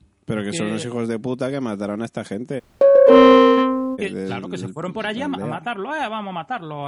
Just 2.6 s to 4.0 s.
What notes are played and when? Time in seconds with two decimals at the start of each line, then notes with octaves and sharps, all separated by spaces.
2.81 C#5
2.95 C5
3.08 C4 A#4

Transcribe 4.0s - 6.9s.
que, del- claro, que se fueron por allí a, matarlo, eh, vamos a matarlo.